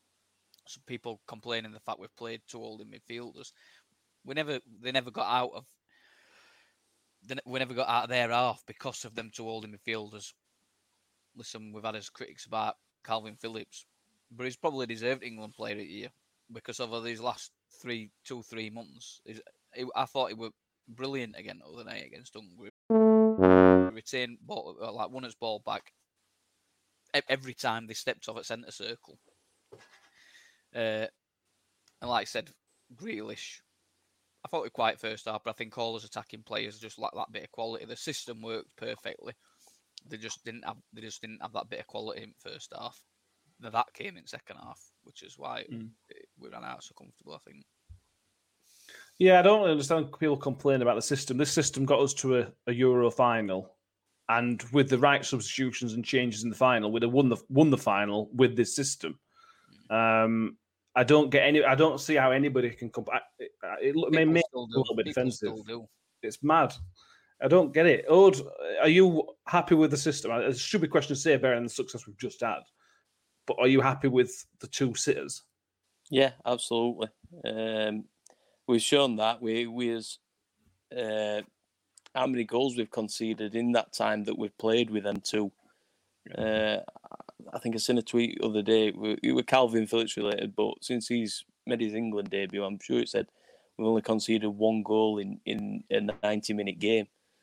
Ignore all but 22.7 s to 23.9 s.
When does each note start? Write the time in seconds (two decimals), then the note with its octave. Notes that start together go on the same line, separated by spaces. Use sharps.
22.90 A3
23.39 F#2